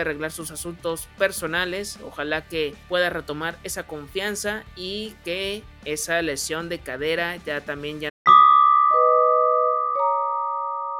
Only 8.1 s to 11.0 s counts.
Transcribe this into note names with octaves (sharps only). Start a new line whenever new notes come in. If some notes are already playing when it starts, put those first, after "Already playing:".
D6 D#6 B6
B4 D#5
C#5 A#5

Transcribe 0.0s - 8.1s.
arreglar sus asuntos personales. Ojalá que pueda retomar esa confianza y que esa lesión de cadera ya también ya